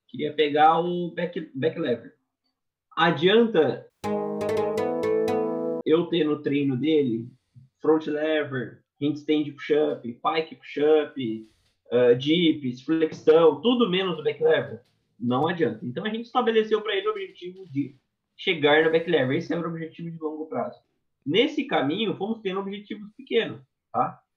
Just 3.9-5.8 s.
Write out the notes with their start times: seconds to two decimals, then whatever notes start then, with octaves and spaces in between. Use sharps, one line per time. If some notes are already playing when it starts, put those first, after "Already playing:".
4.04 D#3 G#3
4.41 G#3
4.49 A3
4.57 G#3
4.78 E3 B3
5.03 A3
5.28 B3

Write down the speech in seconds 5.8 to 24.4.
eu ter no treino dele front lever, handstand push-up, pike push-up, uh, dips, flexão, tudo menos o back lever? Não adianta. Então a gente estabeleceu para ele o objetivo de chegar no back lever. Esse era o objetivo de longo prazo. Nesse caminho, fomos tendo objetivos pequenos, tá?